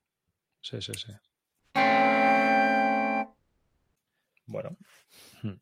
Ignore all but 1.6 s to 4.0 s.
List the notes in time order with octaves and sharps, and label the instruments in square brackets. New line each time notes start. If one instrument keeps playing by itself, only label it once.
[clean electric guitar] A3 C4 C#4 [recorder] G5